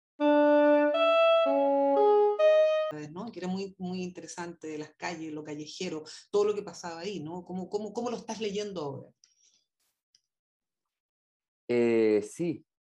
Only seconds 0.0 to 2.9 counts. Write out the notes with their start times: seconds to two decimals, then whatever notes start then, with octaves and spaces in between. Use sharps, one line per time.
0.20 D4
0.94 E5
1.46 C#4
1.96 G#4
2.39 D#5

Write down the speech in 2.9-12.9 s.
vez, ¿no? Que era muy, muy interesante de las calles, lo callejero, todo lo que pasaba ahí, ¿no? ¿Cómo, cómo, cómo lo estás leyendo ahora? sí,